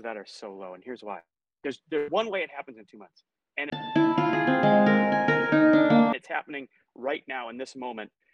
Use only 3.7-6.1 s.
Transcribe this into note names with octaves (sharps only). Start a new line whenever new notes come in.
A5
E4
F4
G#4
C4
G#3
A#4
G#5
A#4
D#4
D4
A#3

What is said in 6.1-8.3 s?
it's happening right now in this moment